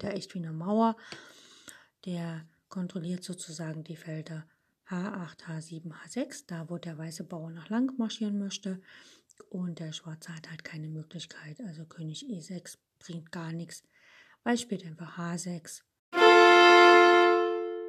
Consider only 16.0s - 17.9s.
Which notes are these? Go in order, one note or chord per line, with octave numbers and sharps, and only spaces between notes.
F4 A4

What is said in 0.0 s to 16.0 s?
da echt wie eine Mauer. Der kontrolliert sozusagen die Felder H8, H7, H6, da wo der weiße Bauer noch lang marschieren möchte. Und der Schwarze hat halt keine Möglichkeit. Also König E6 bringt gar nichts. Weiß spielt einfach H6.